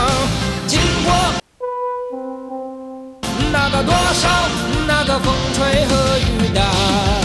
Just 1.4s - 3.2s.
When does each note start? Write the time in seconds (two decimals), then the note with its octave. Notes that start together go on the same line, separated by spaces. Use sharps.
1.61 B4
2.11 C4
2.51 C4